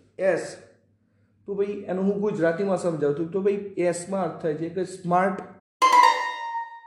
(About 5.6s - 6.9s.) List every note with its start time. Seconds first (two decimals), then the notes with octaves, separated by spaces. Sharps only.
5.82 C6
5.92 B5
6.03 A#5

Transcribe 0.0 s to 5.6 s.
એસ તો ભાઈ, એનું હું ગુજરાતીમાં સમજાવું છું. તો ભાઈ એસમાં અર્થ થાય છે કે સ્માર્ટ